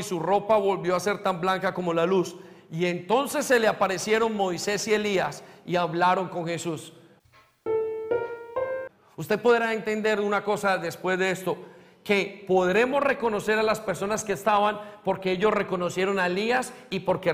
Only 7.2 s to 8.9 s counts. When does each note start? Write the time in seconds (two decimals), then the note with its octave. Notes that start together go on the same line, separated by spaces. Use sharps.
7.66 A4
8.11 A#4
8.56 C5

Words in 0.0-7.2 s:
y su ropa volvió a ser tan blanca como la luz. Y entonces se le aparecieron Moisés y Elías y hablaron con Jesús.